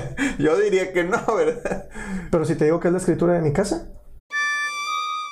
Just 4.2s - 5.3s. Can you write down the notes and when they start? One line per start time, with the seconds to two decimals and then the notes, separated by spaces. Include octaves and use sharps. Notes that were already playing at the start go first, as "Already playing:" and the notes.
4.33 D6 A6
4.86 D#6